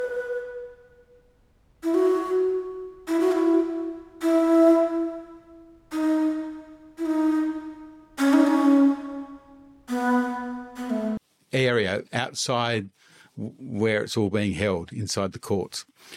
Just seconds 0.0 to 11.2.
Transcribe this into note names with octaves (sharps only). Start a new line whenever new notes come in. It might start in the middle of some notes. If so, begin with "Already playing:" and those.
Already playing: B4
E4
F#4
E4
F#4
E4
E4
D#4
E4
D#4
C#4
D#4
C#4
B3
B3
A3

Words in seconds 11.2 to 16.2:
area outside where it's all being held inside the courts.